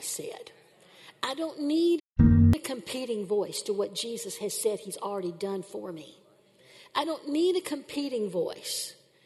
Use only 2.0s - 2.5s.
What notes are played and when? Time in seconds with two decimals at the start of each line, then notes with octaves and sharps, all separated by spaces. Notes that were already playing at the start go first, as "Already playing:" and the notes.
2.19 F#2 D#3 A#3